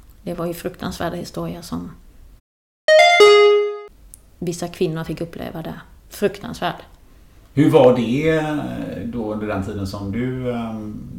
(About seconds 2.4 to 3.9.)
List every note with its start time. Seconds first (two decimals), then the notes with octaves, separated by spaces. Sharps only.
2.88 D#5
2.99 F5
3.09 F5
3.20 G#4